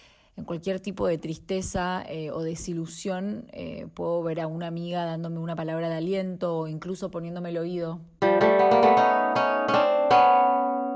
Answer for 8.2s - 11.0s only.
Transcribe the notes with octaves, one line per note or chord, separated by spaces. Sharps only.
F3 G3
G3 A3
B3
A#3
A3 B3
C#4 D#4
C#4 D#4
C#4
C4 D4
B3 C#4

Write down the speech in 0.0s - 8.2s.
en cualquier tipo de tristeza eh, o desilusión, eh, puedo ver a una amiga dándome una palabra de aliento o incluso poniéndome el oído